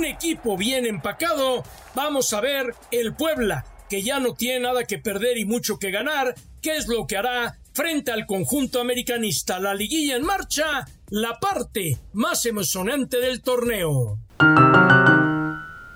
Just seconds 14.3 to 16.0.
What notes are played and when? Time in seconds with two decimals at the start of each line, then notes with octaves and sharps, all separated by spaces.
14.40 D#3 F6
14.57 C3 E6
14.74 F#3 F6
14.90 C3 F#6
15.06 D#3 F#6